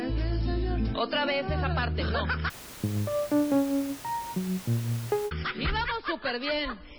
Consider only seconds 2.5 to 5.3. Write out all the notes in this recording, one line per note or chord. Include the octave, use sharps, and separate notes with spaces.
G#2
D5
D4
C#4
A#5
F#3
A#2
G#4